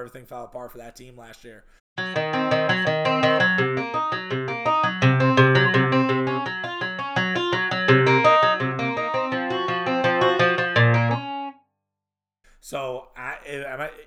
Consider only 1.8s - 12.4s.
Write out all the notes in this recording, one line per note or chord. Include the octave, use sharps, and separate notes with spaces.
F#3
D#3
C4
D#3
F#3
D#3
C4
D#3
F#3
C3
A#3
D#4
F#3
C3
A#3
D#4
F#3
C3
C4
C3
F#3
C3
C4
C3
C#4
F#3
F4
F#3
C#4
F#3
F4
F#3
F#3
C3
A#3
D#4
F#3
C3
A#3
D#4
C4
F3
F#4
F3
C4
F3
F#4
F3
F3
A#2
A#3
C#4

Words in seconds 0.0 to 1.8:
everything fell apart for that team last year.